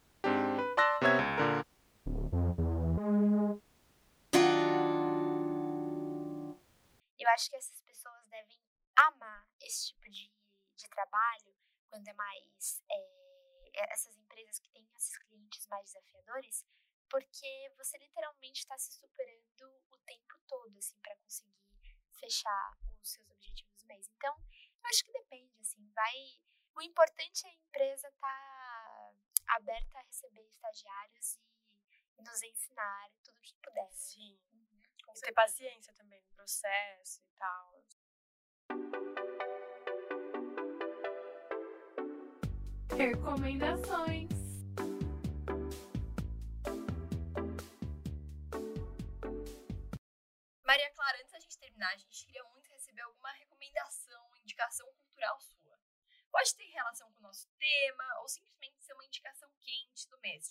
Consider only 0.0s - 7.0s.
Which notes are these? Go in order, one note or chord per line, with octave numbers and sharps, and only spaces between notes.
G#2 C4 D4 G4
B4
D5 A5 C6 E6 F#6 A#6
C3 B3 C#5 E5 G#6
C#2
A#2 D3 A#4
D1
F2
E2
G#3
D#3 F#3 D4 F4 F#4 A4